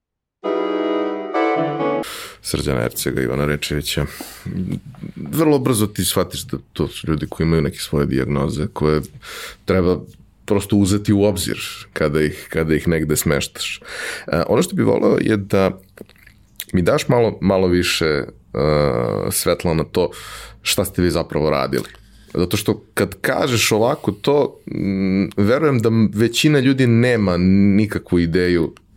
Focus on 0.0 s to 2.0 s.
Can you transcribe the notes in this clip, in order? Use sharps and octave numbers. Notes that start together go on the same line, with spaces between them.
G3 D#4 E4 F#4 G#4 B4
E4 A4 C5 D5 E5 F#5
D3 E3
E3 A3 B3 C#4 D4